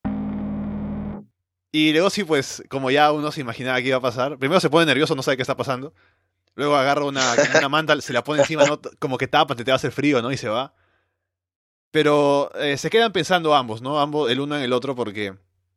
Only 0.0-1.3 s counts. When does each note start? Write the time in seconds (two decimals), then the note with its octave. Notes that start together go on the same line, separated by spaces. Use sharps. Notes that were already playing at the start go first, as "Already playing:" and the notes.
0.05 D#1 G#3 C4